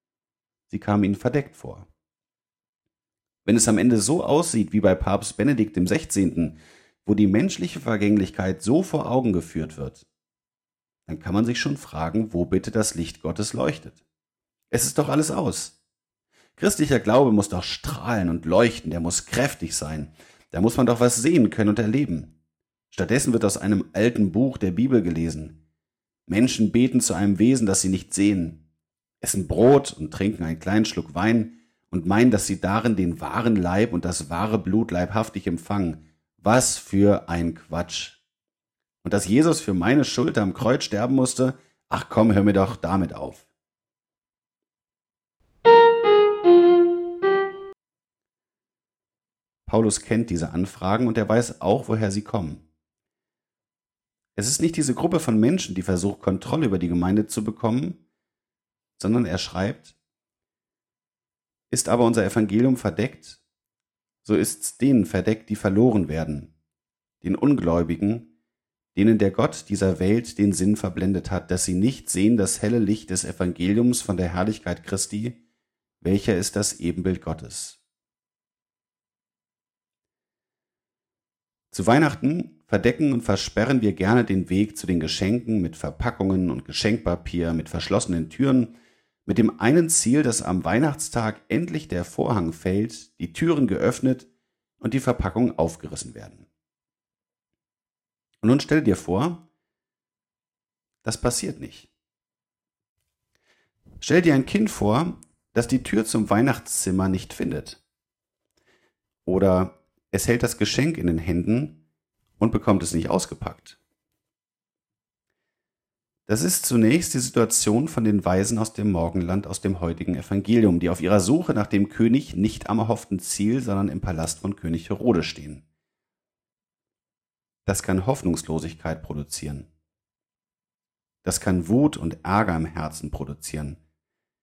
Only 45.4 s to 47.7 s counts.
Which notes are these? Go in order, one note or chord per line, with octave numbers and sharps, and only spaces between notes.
A#4
G#4
F4
G4